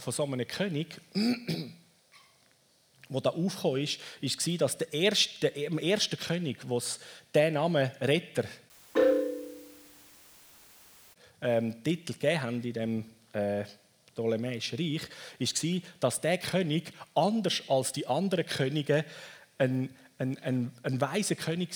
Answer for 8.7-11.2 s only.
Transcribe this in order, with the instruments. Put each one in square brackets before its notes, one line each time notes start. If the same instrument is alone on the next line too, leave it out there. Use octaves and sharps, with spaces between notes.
[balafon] D4 E4 A4 B4 C5